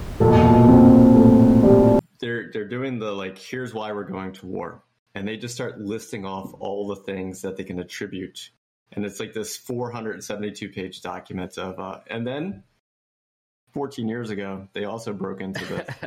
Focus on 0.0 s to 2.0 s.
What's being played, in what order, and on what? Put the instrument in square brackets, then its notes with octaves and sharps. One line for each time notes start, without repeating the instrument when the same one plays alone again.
[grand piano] A#2 [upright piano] A4
[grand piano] B2
A#2
B2
A#2
[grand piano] A#2 [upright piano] C4
[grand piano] A2 [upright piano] A4
[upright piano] G3